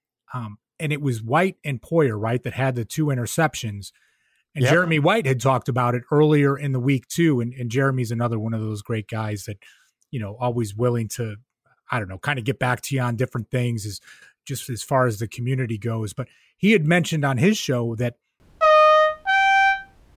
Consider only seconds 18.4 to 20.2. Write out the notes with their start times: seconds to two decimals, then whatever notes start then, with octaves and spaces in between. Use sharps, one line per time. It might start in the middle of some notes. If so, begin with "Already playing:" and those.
18.62 D#5
19.28 G5